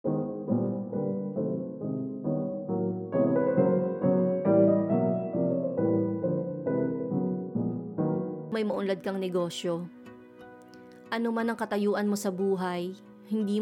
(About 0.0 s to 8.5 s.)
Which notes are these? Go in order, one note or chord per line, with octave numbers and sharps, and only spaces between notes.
D#3 G#3 B3 C5
A#2 G3 B3 C5
D3 G3 A#3 B4
C3 D#3 F#3 A3 C5
C3 D#3 G#3
D#3 G3 B3 C#5
A2 F#3 A#3
C3 E3 G#3 B3 C#5
C#5
B4
C5
C#3 F#3 A#3 C5
C#3 F#3 B3 C#5
A2 E3 G3 A#3 D5
D#5
B2 F#3 A#3 E5
C3 F3 A#3 D5
C#5
C5
A2 E3 G3 A#3 B4
D3 F3 A#3 C5
C3 E3 G#3 B4
A#4
A#4
B4
C#3 F#3 B3
A#2 F3 G#3 B3
D#3 F#3 A#3 B4